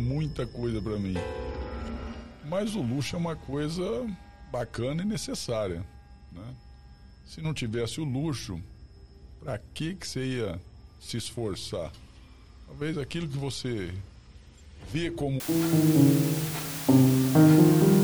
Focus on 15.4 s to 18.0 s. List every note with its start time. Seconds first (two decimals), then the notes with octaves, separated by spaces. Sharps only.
15.48 E3
15.73 D#3
15.95 C#3
16.88 C3
17.35 D#3
17.58 F3
17.81 G3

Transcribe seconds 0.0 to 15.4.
muita coisa para mim. Mas o luxo é uma coisa bacana e necessária, né? Se não tivesse o luxo, para que que você ia se esforçar? Talvez aquilo que você vê como